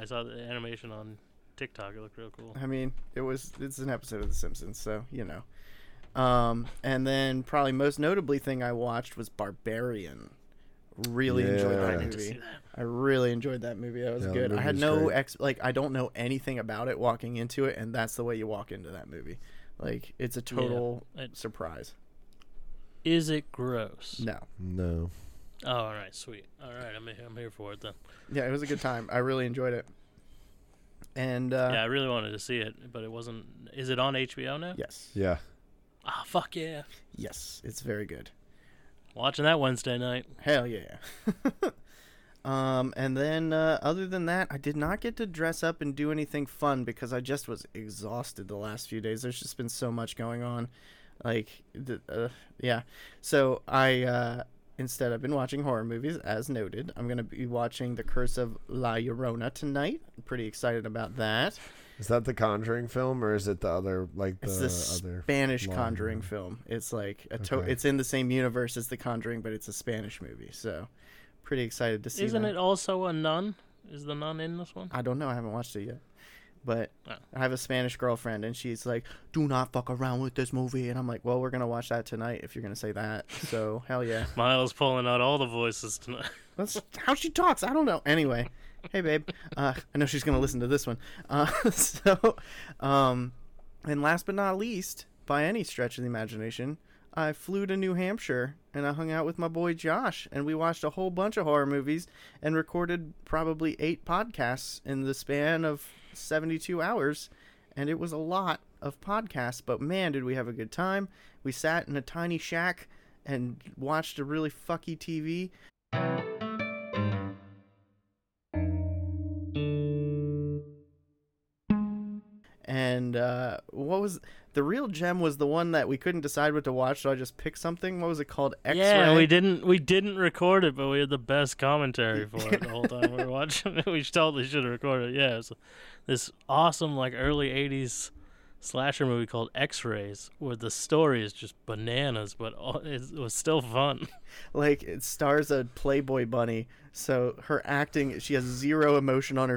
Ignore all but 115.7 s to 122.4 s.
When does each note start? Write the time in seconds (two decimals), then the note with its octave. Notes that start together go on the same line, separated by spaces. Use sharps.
115.93 C3 E3 F#3
116.18 A4
116.41 A3
116.59 D5
116.93 G#2 G3 C5
117.12 G2
118.54 F2 D4 D#4
119.56 D3
121.70 G#3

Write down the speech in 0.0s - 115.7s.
I saw the animation on TikTok. It looked real cool. I mean, it was it's an episode of The Simpsons, so you know. Um, and then probably most notably thing I watched was Barbarian. Really enjoyed Yeah. that I need to movie. see that. I really enjoyed that movie. That was Yeah, the good. I had no great. ex like I don't know anything about it walking into it, and that's the way you walk into that movie. Like it's a total it- surprise. Is it gross? No, No. Oh, all right, sweet. All right, I'm I'm here for it then. yeah, it was a good time. I really enjoyed it. And uh, yeah, I really wanted to see it, but it wasn't. Is it on HBO now? yes, Yeah. Ah, fuck yeah! yes, it's very good. Watching that Wednesday night. Hell yeah. um, and then uh, other than that, I did not get to dress up and do anything fun because I just was exhausted the last few days. There's just been so much going on. Like, the, uh, yeah. So I uh, instead I've been watching horror movies, as noted. I'm gonna be watching The Curse of La Llorona tonight. I'm pretty excited about that. Is that the Conjuring film, or is it the other like the It's the other? Spanish Conjuring one? film. It's like a to- Okay. it's in the same universe as The Conjuring, but it's a Spanish movie. So pretty excited to see. Isn't that. it also a nun? Is the nun in this one? I don't know. I haven't watched it yet. But Oh. I have a Spanish girlfriend, and she's like, "Do not fuck around with this movie." And I'm like, "Well, we're gonna watch that tonight if you're gonna say that." So hell yeah. Miles pulling out all the voices tonight. That's how she talks. I don't know. Anyway, hey babe, uh, I know she's gonna listen to this one. Uh, so, um, and last but not least, by any stretch of the imagination, I flew to New Hampshire and I hung out with my boy Josh, and we watched a whole bunch of horror movies and recorded probably eight podcasts in the span of 72 hours, and it was a lot of podcasts. But man, did we have a good time! We sat in a tiny shack and watched a really fucky TV.